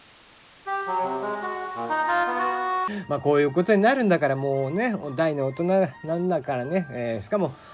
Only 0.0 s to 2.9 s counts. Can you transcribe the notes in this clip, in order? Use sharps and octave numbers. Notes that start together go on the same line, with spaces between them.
G4
F#3
C3
G#3
F#4
A#2
D#4
F4
B3
F#4